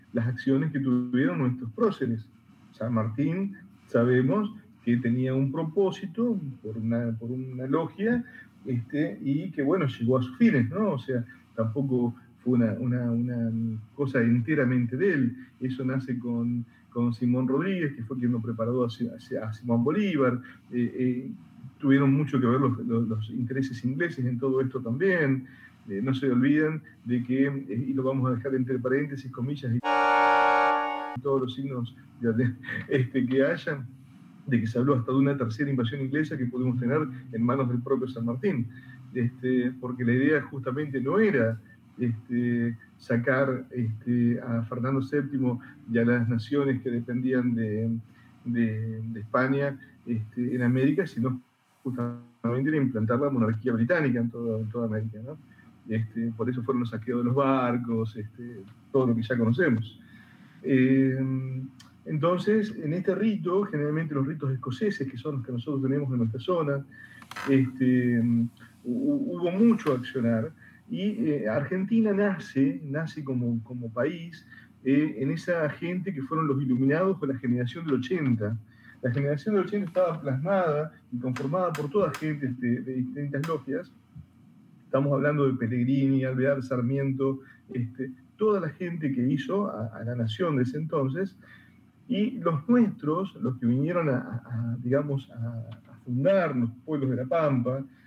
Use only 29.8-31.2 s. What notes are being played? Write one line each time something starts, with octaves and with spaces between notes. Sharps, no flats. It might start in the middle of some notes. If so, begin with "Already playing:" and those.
D4 A#4 C#5 F#5 G#5 A#5